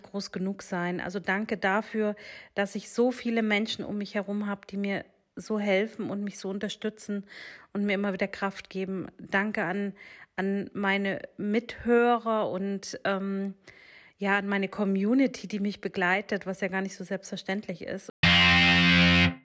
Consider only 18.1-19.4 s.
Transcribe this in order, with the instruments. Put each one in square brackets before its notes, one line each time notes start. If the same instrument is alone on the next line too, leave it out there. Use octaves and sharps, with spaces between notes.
[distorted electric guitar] F2 C4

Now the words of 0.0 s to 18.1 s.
groß genug sein. Also danke dafür, dass ich so viele Menschen um mich herum habe, die mir so helfen und mich so unterstützen und mir immer wieder Kraft geben. Danke an, an meine Mithörer und ähm, ja, an meine Community, die mich begleitet, was ja gar nicht so selbstverständlich ist.